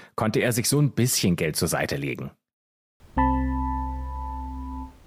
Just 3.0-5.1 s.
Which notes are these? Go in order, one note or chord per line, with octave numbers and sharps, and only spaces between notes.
C2 C4 A5 B5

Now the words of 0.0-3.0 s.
konnte er sich so ein bisschen Geld zur Seite legen.